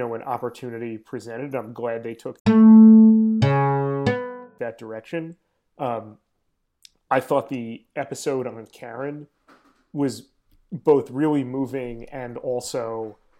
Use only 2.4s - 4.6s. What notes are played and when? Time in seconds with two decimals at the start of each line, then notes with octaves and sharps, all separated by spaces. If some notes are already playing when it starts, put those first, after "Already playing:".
2.46 A3
3.42 C#3
4.06 B3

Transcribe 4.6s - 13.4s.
that direction um, i thought the episode on karen was both really moving and also